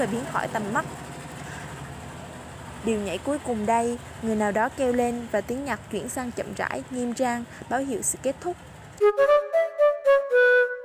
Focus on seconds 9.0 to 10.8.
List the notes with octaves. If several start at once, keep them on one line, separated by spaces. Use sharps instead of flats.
G#4
C#5
D5
E5
D5
C#5
B4